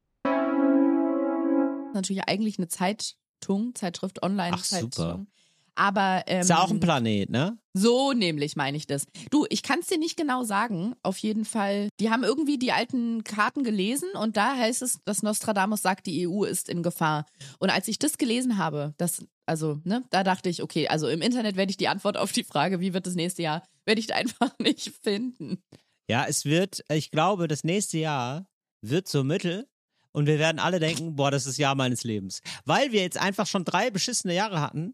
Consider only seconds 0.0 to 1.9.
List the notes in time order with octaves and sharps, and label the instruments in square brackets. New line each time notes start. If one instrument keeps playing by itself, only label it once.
[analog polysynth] C4 C#4 E4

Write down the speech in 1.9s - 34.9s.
Natürlich eigentlich eine Zeitung, Zeitschrift online. Ach, super. Aber ähm, Ist ja auch ein Planet, ne? so nämlich meine ich das. Du, ich kann es dir nicht genau sagen. Auf jeden Fall, die haben irgendwie die alten Karten gelesen und da heißt es, dass Nostradamus sagt, die EU ist in Gefahr. Und als ich das gelesen habe, das also, ne, da dachte ich, okay, also im Internet werde ich die Antwort auf die Frage, wie wird das nächste Jahr, werde ich einfach nicht finden. Ja, es wird, ich glaube, das nächste Jahr wird so mittel und wir werden alle denken, boah, das ist das Jahr meines Lebens. Weil wir jetzt einfach schon drei beschissene Jahre hatten.